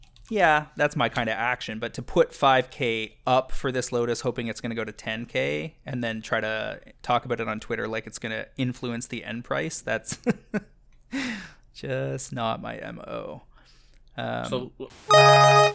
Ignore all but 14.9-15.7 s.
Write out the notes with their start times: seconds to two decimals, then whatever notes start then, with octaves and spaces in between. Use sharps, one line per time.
15.11 C#3 G#4 D#5 D#6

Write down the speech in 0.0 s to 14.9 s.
Yeah, that's my kind of action. But to put 5K up for this Lotus, hoping it's going to go to 10K, and then try to talk about it on Twitter like it's going to influence the end price, that's just not my MO. Um, so